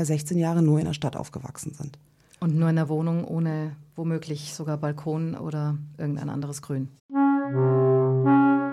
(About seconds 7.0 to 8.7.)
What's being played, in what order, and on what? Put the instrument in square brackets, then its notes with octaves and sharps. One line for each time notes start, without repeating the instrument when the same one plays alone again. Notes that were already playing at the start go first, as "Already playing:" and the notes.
[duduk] C#4
C3
C#4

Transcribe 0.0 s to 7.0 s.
16 Jahre nur in der Stadt aufgewachsen sind. Und nur in der Wohnung ohne womöglich sogar Balkon oder irgendein anderes Grün.